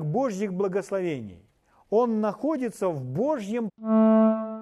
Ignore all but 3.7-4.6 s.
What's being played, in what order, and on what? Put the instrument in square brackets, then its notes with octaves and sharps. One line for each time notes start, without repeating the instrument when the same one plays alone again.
[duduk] A3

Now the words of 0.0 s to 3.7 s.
Божьих благословений, он находится в Божьем